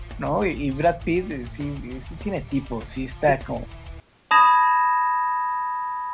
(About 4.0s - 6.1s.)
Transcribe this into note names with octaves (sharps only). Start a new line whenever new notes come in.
A5 B5 D#6 G#6 A#6 E7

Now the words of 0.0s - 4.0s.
¿no? Y, Brad Pitt eh, sí, sí, tiene tipo, sí está como,